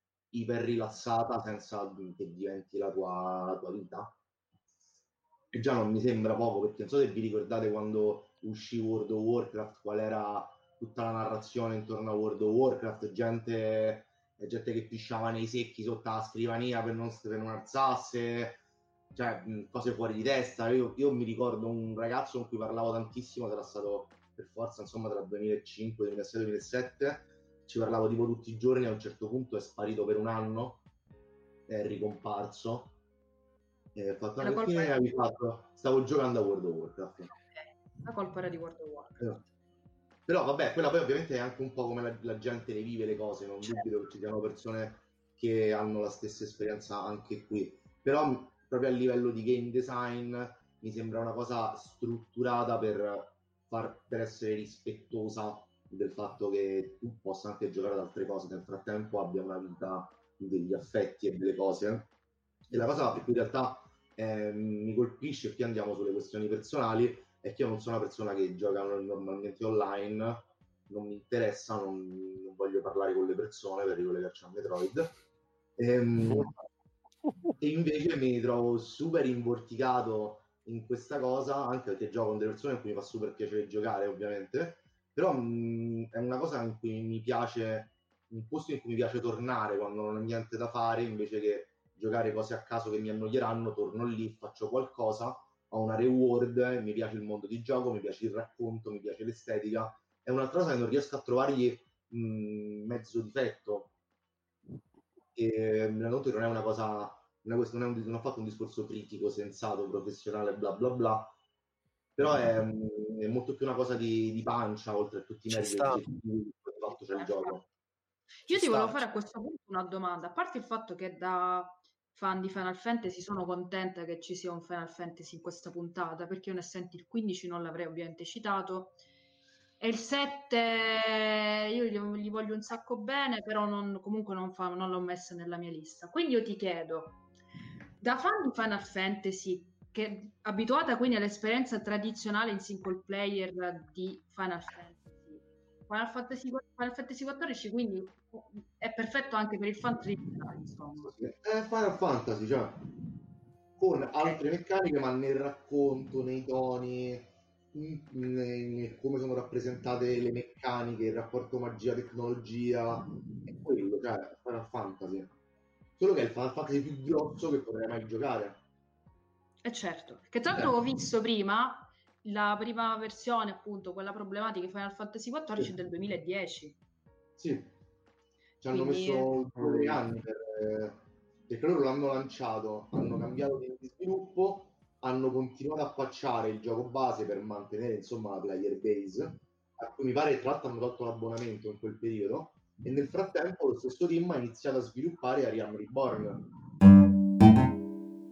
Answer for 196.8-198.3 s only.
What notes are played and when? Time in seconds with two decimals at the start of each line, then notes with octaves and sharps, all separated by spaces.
196.81 G2
197.40 A2
197.56 C3